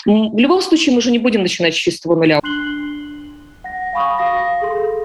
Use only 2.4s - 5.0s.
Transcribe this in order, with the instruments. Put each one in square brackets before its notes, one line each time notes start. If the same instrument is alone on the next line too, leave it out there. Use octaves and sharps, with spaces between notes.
[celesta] D4 C6 F#6 C7 F#7 G7
F#5 A#6
F5 G#5 B5 C#6 D#6
F#4 F5 D#6 A#6
G#4 A4 C6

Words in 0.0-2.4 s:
В любом случае мы же не будем начинать с чистого нуля.